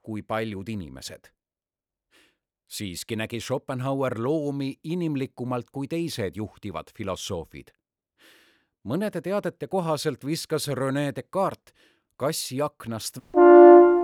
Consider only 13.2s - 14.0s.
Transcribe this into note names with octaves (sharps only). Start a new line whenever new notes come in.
D4 F4